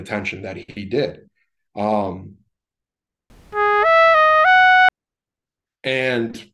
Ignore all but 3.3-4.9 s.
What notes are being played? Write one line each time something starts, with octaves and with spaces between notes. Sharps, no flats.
G#4
E5
D#5
F#5